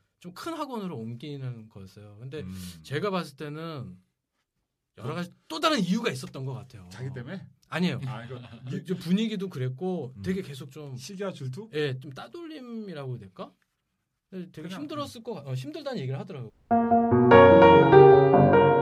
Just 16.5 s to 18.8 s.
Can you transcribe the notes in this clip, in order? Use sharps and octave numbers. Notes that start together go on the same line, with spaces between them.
A#3
A#3
B2
F#2 A#4 C#5
E3
A#4
C#3
A#4
C#3 G4
C#3
G1
C#3 A#4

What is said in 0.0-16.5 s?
좀큰 학원으로 옮기는 거였어요. 근데 음. 제가 봤을 때는 여러 가지 또 다른 이유가 있었던 것 같아요. 자기 때문에? 아니에요. 아 이거 이- 좀 분위기도 그랬고 음. 되게 계속 좀 시기와 질투? 예, 좀 따돌림이라고 해야 될까? 되게 힘들었을 거 같- 어, 힘들다는 얘기를 하더라고요.